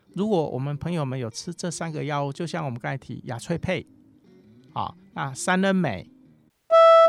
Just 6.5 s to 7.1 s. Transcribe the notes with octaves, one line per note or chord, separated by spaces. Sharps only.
E5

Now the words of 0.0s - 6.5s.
如果我们朋友们有吃这三个药物，就像我们刚才提雅翠佩，啊，那三恩美，